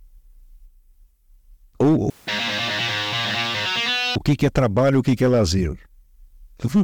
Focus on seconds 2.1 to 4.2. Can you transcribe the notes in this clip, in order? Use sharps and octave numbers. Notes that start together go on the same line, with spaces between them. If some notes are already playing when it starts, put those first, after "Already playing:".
G#2
A#2
G#2
A#2
G#2
A#2
G#2
A#2
G#2
A#2
G#2
F#3
A#3
B3